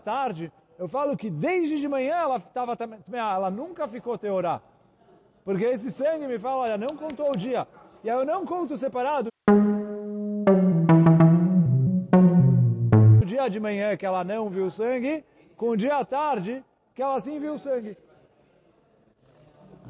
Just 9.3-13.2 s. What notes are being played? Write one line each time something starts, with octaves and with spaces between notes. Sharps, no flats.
G#3
G3
F#3
E3
E3
E3
E3
F3
F#3
E3
B2
C3
F#3
F#3
F3
C3
B2
A#2
A2